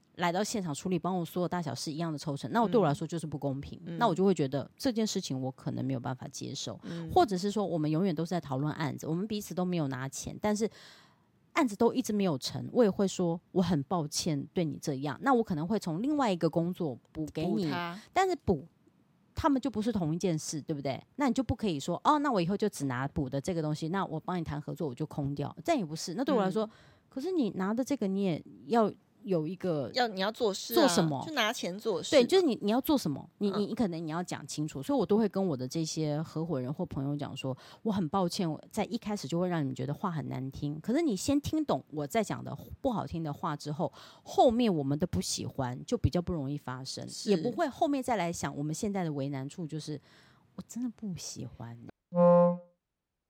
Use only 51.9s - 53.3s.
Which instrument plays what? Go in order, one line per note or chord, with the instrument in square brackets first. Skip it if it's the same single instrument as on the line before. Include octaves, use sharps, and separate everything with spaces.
[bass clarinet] F3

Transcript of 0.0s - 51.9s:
来到现场处理，帮我所有大小事一样的抽成，那我对我来说就是不公平。嗯、那我就会觉得这件事情我可能没有办法接受，嗯、或者是说我们永远都是在讨论案子，我们彼此都没有拿钱，但是案子都一直没有成，我也会说我很抱歉对你这样。那我可能会从另外一个工作补给你，但是补他们就不是同一件事，对不对？那你就不可以说哦，那我以后就只拿补的这个东西，那我帮你谈合作我就空掉，这样也不是。那对我来说，嗯、可是你拿的这个你也要。有一个要你要做事、啊、做什么？就拿钱做事。对，就是你你要做什么？你你你可能你要讲清楚。嗯、所以我都会跟我的这些合伙人或朋友讲说，我很抱歉，我在一开始就会让你们觉得话很难听。可是你先听懂我在讲的不好听的话之后，后面我们的不喜欢就比较不容易发生，也不会后面再来想我们现在的为难处，就是我真的不喜欢、欸。